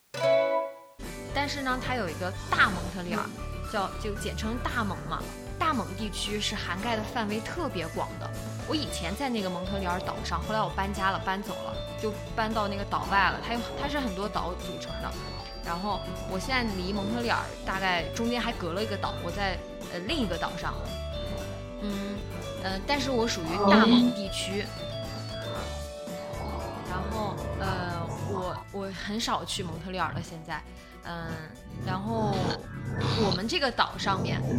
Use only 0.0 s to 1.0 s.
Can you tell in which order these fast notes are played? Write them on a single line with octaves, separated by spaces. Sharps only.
D4 B4 E4 C#4